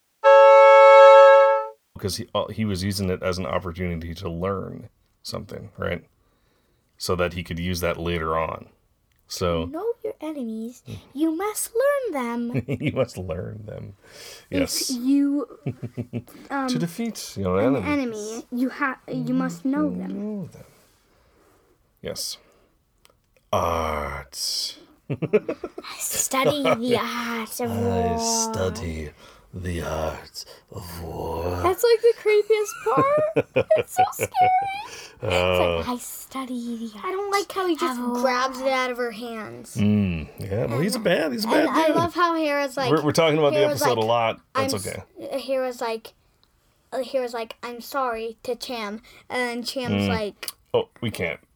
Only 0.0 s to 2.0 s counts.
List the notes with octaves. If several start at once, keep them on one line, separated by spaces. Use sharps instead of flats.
A4 C#5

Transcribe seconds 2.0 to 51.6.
because he uh, he was using it as an opportunity to learn something, right? So that he could use that later on. So Know your enemies. You must learn them. you must learn them. Yes, If you to defeat your an an enemy. you have you must know them. Know them. Yes. Arts. Study the art of war. study the art of war. That's like the creepiest part. it's so scary. It's like, I study the art. I don't like how he just grabs it out of her hands. Yeah, well, he's a bad. He's a bad And I love how Hera's like we're, we're talking about the episode like, a lot. That's I'm okay. s- Hera's like uh, Hera's like I'm sorry to Cham, and then Cham's like Oh, we can't.